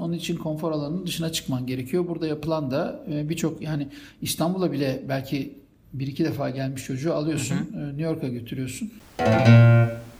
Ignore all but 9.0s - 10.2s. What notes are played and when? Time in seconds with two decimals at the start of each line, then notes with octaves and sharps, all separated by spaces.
9.19 E2
9.25 A2
9.32 F2
9.39 C3
9.45 A#2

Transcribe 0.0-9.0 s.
Onun için konfor alanının dışına çıkman gerekiyor. Burada yapılan da e, birçok yani İstanbul'a bile belki bir iki defa gelmiş çocuğu alıyorsun, hı hı. E, New York'a götürüyorsun.